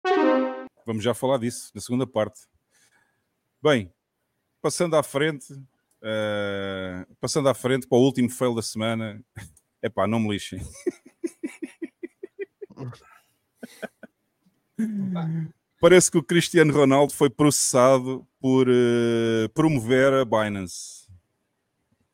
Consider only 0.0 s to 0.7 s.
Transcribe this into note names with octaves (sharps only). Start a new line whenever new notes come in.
F#4
G4
D#4
C4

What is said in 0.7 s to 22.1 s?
Vamos já falar disso na segunda parte. Bem, passando à frente, uh, passando à frente para o último fail da semana. Epá, não me lixem. Parece que o Cristiano Ronaldo foi processado por uh, promover a Binance.